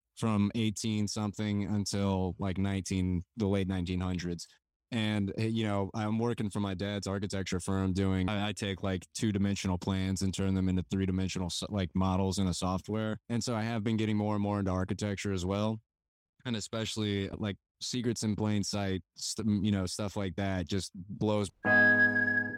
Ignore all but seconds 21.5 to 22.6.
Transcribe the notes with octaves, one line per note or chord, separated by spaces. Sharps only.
G#2 B3 D#5 G#6